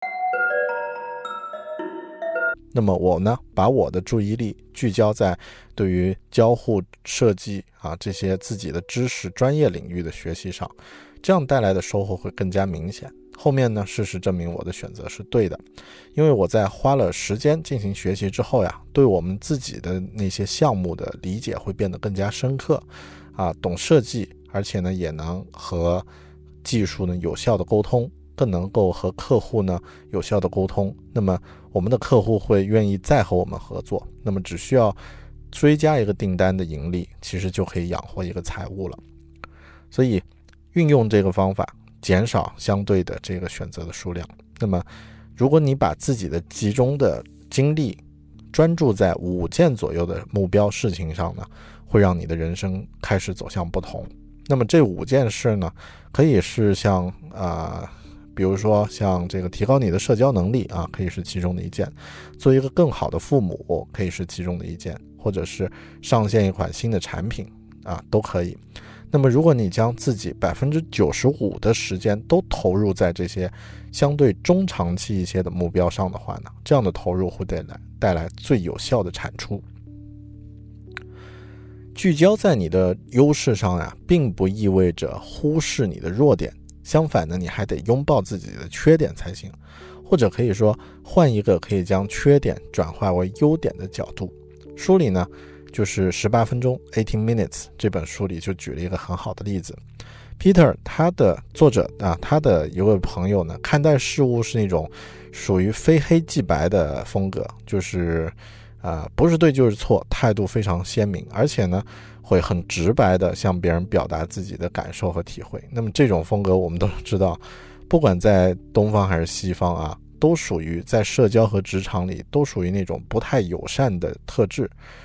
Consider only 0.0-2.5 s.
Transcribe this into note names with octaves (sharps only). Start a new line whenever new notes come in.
F#5
B4
D5
A#5
A#5
E6
D#5
E4
E5
B4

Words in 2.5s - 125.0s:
那么我呢，把我的注意力聚焦在对于交互设计啊这些自己的知识专业领域的学习上，这样带来的收获会更加明显。后面呢？事实证明我的选择是对的，因为我在花了时间进行学习之后呀，对我们自己的那些项目的理解会变得更加深刻，啊，懂设计，而且呢，也能和技术呢有效的沟通，更能够和客户呢有效的沟通。那么我们的客户会愿意再和我们合作。那么只需要追加一个订单的盈利，其实就可以养活一个财务了。所以运用这个方法。减少相对的这个选择的数量。那么，如果你把自己的集中的精力专注在五件左右的目标事情上呢，会让你的人生开始走向不同。那么这五件事呢，可以是像啊，比如说像这个提高你的社交能力啊，可以是其中的一件；做一个更好的父母，可以是其中的一件；或者是上线一款新的产品啊，都可以。那么，如果你将自己百分之九十五的时间都投入在这些相对中长期一些的目标上的话呢，这样的投入会带来带来最有效的产出。聚焦在你的优势上呀，并不意味着忽视你的弱点，相反呢，你还得拥抱自己的缺点才行，或者可以说换一个可以将缺点转化为优点的角度。书里呢。就是十八分钟，eighteen minutes。这本书里就举了一个很好的例子，Peter，他的作者啊，他的一位朋友呢，看待事物是那种 属于非黑即白的风格，就是啊，不是对就是错，态度非常鲜明，而且呢，会很直白的向别人表达自己的感受和体会。那么这种风格，我们都知道，不管在东方还是西方啊，都属于在社交和职场里都属于那种不太友善的特质。